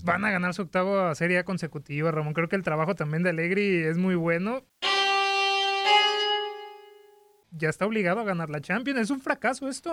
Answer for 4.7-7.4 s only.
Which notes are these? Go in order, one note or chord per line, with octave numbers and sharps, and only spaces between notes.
G4
G#4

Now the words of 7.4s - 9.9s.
Ya está obligado a ganar la Champions. Es un fracaso esto.